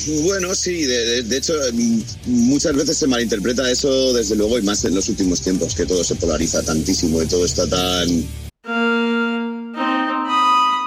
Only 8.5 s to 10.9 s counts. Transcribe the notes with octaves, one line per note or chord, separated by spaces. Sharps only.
A#3 F5
C4 D#4
B5 D#6